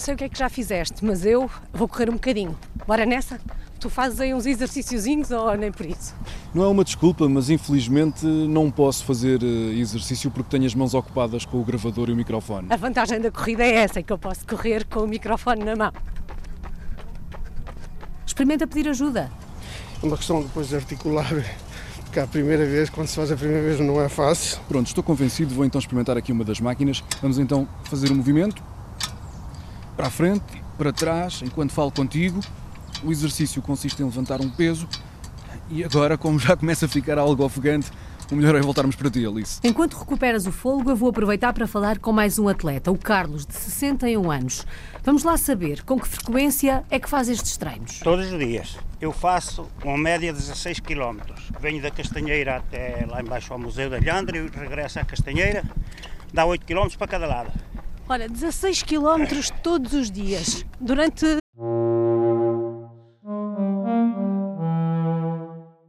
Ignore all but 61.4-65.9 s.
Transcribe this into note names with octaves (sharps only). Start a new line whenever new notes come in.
A#2
G#3
G3
A#3
G3
E3